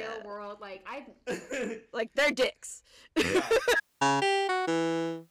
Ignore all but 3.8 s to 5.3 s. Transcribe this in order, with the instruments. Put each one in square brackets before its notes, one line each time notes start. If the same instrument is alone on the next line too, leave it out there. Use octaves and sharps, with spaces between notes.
[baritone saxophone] C#3
G4
F#4
E3